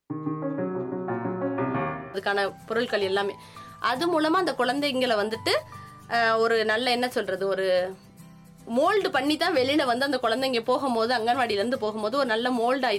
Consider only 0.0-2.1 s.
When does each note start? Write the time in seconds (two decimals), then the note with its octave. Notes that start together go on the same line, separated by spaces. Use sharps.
0.10 D#3
0.26 D#3
0.42 C#4
0.58 F#3
0.75 C2
0.92 F#3
1.08 A#2
1.24 F#3
1.41 C#4
1.58 C2
1.74 D#2